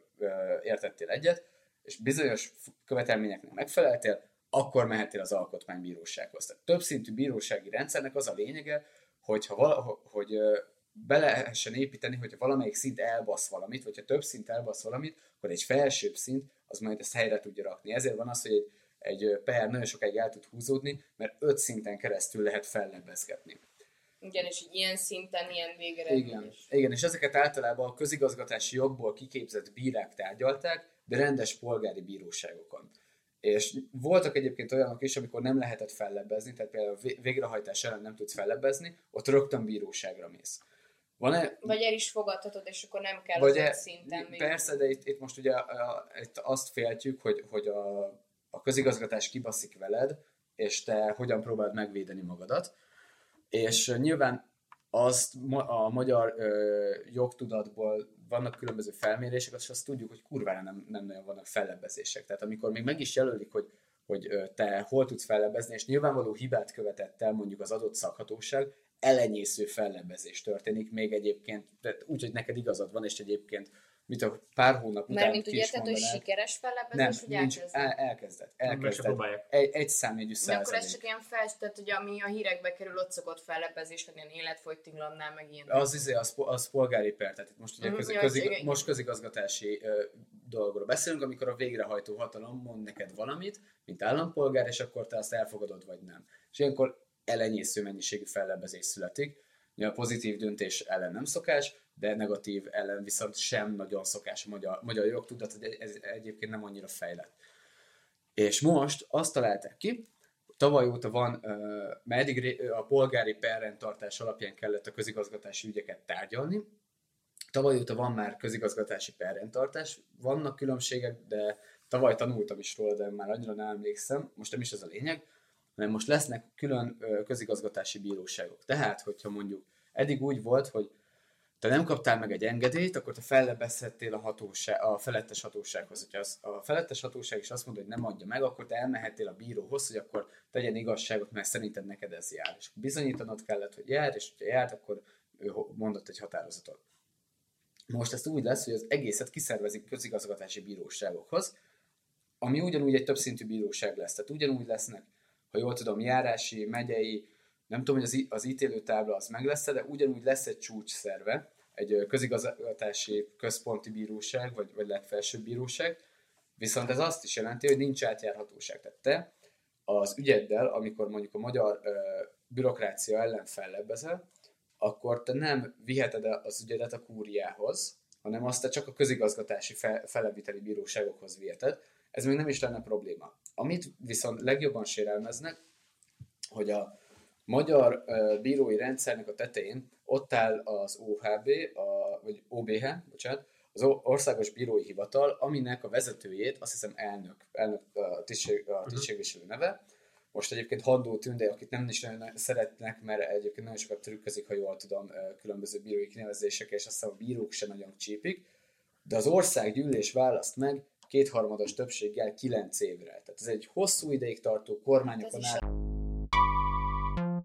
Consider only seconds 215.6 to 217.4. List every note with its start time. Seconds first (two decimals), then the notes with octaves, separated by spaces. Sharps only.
215.62 G#1
216.33 G1 B5 C#6 D6
217.17 F3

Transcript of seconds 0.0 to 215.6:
ö, értettél egyet, és bizonyos követelményeknek megfeleltél, akkor mehetél az alkotmánybírósághoz. Tehát többszintű bírósági rendszernek az a lényege, hogyha vala, hogy be lehessen építeni, hogyha valamelyik szint elbasz valamit, vagy ha több szint elbasz valamit, akkor egy felsőbb szint az majd ezt helyre tudja rakni. Ezért van az, hogy egy, egy per nagyon sokáig el tud húzódni, mert öt szinten keresztül lehet fellebbezgetni. Igen, és így ilyen szinten, ilyen végre. Igen, igen, és ezeket általában a közigazgatási jogból kiképzett bírák tárgyalták, de rendes polgári bíróságokon. És voltak egyébként olyanok is, amikor nem lehetett fellebbezni, tehát például végrehajtás ellen nem tudsz fellebbezni, ott rögtön bíróságra mész. Van-e, vagy el is fogadhatod, és akkor nem kell vagy e, szinten még. Persze, de itt, itt most ugye a, a, itt azt féltjük, hogy, hogy a, a közigazgatás kibaszik veled, és te hogyan próbáld megvédeni magadat. És nyilván azt a magyar ö, jogtudatból vannak különböző felmérések, és azt tudjuk, hogy kurvára nem, nem nagyon vannak fellebbezések. Tehát amikor még meg is jelölik, hogy, hogy te hol tudsz fellebbezni, és nyilvánvaló hibát követett el mondjuk az adott szakhatóság, elenyésző fellebbezés történik, még egyébként, úgy, hogy neked igazad van, és egyébként mit a pár hónap után Mert mint úgy érted, hogy sikeres fellebbezés, hogy nincs, el, elkezdett. elkezdett. Egy, egy számjegyű százalék. De akkor ez csak ilyen fel, tehát hogy ami a hírekbe kerül, ott szokott fellebbezés, vagy ilyen életfogytiglannál, meg ilyen. Az, izé, az, az polgári per, tehát itt most ugye mm, közi, közig, most közigazgatási ö, dolgokról beszélünk, amikor a végrehajtó hatalom mond neked valamit, mint állampolgár, és akkor te azt elfogadod, vagy nem. És ilyenkor elenyésző mennyiségű fellebbezés születik. A pozitív döntés ellen nem szokás, de negatív ellen viszont sem nagyon szokás a magyar, magyar jogtudat, hogy ez egyébként nem annyira fejlett. És most azt találták ki, tavaly óta van, mert eddig a polgári perrendtartás alapján kellett a közigazgatási ügyeket tárgyalni, tavaly óta van már közigazgatási perrendtartás, vannak különbségek, de tavaly tanultam is róla, de már annyira nem emlékszem, most nem is ez a lényeg, hanem most lesznek külön közigazgatási bíróságok. Tehát, hogyha mondjuk eddig úgy volt, hogy te nem kaptál meg egy engedélyt, akkor te fellebezhettél a, hatóság, a felettes hatósághoz. Hogyha az, a felettes hatóság is azt mondja, hogy nem adja meg, akkor te elmehettél a bíróhoz, hogy akkor tegyen igazságot, mert szerinted neked ez jár. És bizonyítanod kellett, hogy jár, és hogyha járt, akkor ő mondott egy határozatot. Most ezt úgy lesz, hogy az egészet kiszervezik közigazgatási bíróságokhoz, ami ugyanúgy egy többszintű bíróság lesz. Tehát ugyanúgy lesznek ha jól tudom, járási, megyei, nem tudom, hogy az, az ítélőtábla az meg lesz de ugyanúgy lesz egy csúcs szerve, egy közigazgatási központi bíróság, vagy, vagy legfelsőbb bíróság, viszont ez azt is jelenti, hogy nincs átjárhatóság. Tehát te az ügyeddel, amikor mondjuk a magyar ö, bürokrácia ellen fellebbezel, akkor te nem viheted az ügyedet a kúriához, hanem azt te csak a közigazgatási fe, felebíteli bíróságokhoz viheted, ez még nem is lenne probléma. Amit viszont legjobban sérelmeznek, hogy a magyar uh, bírói rendszernek a tetején ott áll az OHB, a, vagy OBH, bocsánat, az Országos Bírói Hivatal, aminek a vezetőjét, azt hiszem elnök, elnök a, tisztség, a mhm. tisztségviselő neve. Most egyébként Handó Tünde, akit nem is nagyon szeretnek, mert egyébként nagyon sokat trükközik, ha jól tudom, különböző bírói kinevezések, és aztán a bírók sem nagyon csípik. De az országgyűlés választ meg kétharmados többséggel kilenc évre. Tehát ez egy hosszú ideig tartó kormányokon átívelő.